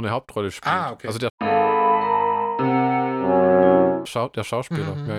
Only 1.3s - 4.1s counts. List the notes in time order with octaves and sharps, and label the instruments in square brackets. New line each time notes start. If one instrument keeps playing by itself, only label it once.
[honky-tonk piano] G#1 [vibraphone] G#4 A4 F5 [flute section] A5 B5
[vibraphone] A#4 A#5
[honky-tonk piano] C3 [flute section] F#5
[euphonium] F#2 [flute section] C#4
[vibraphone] E4